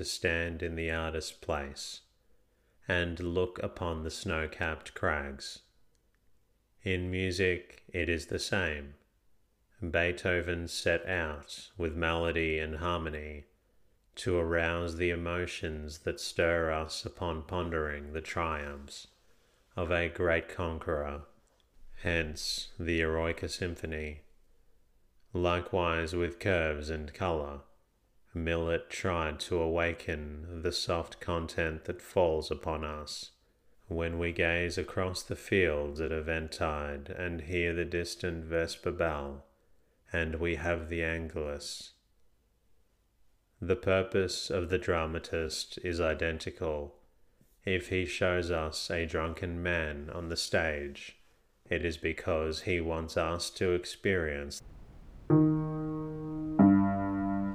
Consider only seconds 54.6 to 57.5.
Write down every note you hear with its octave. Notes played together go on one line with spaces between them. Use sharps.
D#3
G2